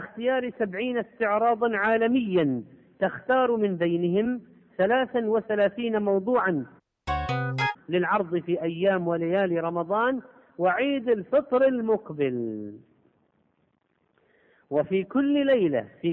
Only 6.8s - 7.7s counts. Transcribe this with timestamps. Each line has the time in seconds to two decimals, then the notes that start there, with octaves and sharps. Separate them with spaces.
7.07 D2 F#4 C5 C#5
7.29 C3 B3
7.58 G#4 A#4 G#5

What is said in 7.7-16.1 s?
للعرض في أيام وليالي رمضان وعيد الفطر المقبل. وفي كل ليلة في